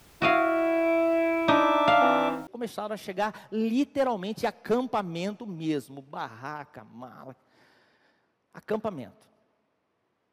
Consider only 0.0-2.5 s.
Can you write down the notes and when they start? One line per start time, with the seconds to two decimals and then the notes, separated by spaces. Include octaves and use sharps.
0.22 E4 F#4 D#5 F5
1.48 D4 D#4 E5 D6
1.88 F5
2.01 E3 C4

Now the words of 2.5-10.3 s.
começaram a chegar literalmente acampamento mesmo, barraca, mala, acampamento.